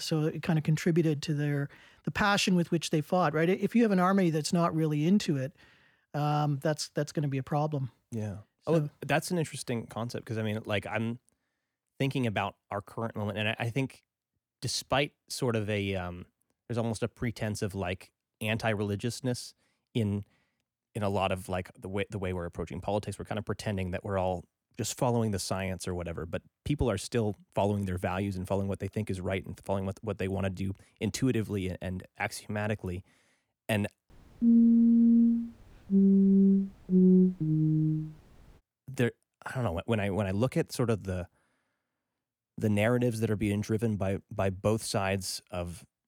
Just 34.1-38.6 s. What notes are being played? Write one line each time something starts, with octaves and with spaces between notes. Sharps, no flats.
A#3
G3
F#3
D#3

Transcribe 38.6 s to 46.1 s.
there, I don't know when I when I look at sort of the the narratives that are being driven by by both sides of